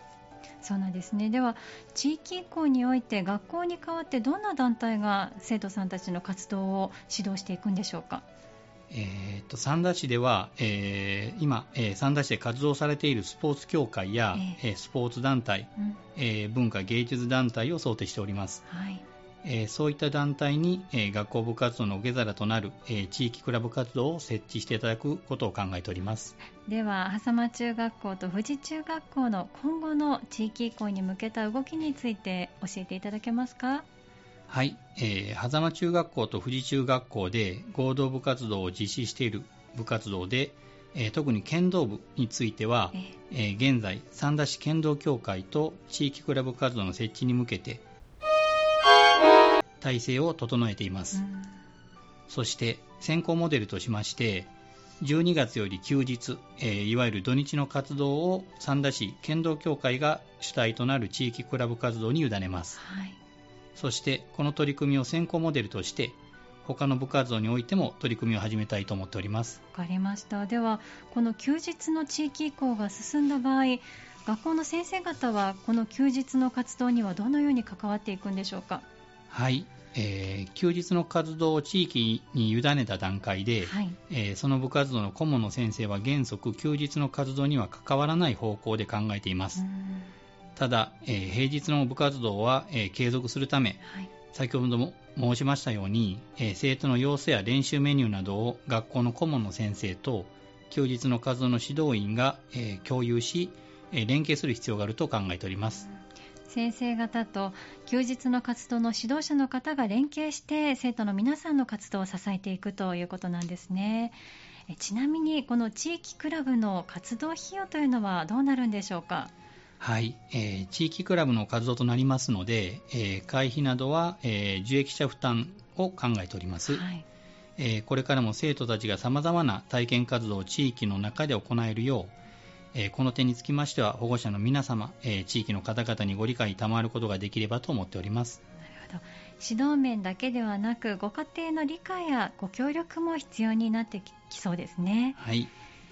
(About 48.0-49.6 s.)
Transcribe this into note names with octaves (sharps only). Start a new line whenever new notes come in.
D#5
G#4 B4 F5 C#6 G6
D#4 E4 F#4 G#4 A#4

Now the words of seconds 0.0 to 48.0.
はい、そうなんですね。では地域移行において学校に代わってどんな団体が生徒さんたちの活動を指導していくんでしょうか？えーと、三田市では、えー、今、えー、三田市で活動されているスポーツ協会や、えー、スポーツ団体、うん、えー、文化芸術団体を想定しております、はい。えー、そういった団体に、えー、学校部活動の受け皿となる、えー、地域クラブ活動を設置していただくことを考えております。では狭間中学校と富士中学校の今後の地域移行に向けた動きについて教えていただけますか？はい、えー、狭間中学校と富士中学校で合同部活動を実施している部活動で、えー、特に剣道部については、えー、現在三田市剣道協会と地域クラブ活動の設置に向けて